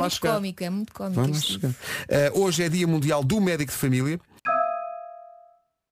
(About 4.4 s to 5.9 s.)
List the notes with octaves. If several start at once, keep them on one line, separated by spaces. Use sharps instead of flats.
E5 F5 D#6 E6 G#6 D#7